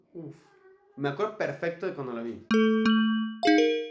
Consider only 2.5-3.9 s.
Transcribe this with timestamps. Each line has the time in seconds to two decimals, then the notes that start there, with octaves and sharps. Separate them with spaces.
2.51 A3 A4
2.86 A3 F#7
3.43 D#4 G#4 F5
3.58 A#4